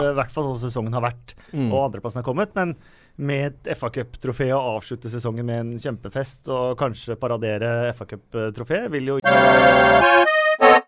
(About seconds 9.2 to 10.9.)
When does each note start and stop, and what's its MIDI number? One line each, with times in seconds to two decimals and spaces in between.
9.25 10.00 38
9.25 10.00 48
9.25 10.00 55
9.25 10.00 73
9.25 10.00 77
9.25 10.00 91
10.01 10.23 65
10.01 10.23 73
10.01 10.23 80
10.01 10.23 91
10.25 10.54 75
10.61 10.77 59
10.61 10.77 60
10.61 10.77 69
10.61 10.77 73
10.61 10.77 75